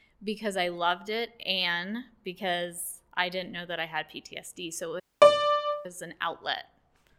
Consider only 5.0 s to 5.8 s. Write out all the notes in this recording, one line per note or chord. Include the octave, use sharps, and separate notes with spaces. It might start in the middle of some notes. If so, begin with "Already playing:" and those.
D5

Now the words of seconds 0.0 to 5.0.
because I loved it and because I didn't know that I had PTSD so it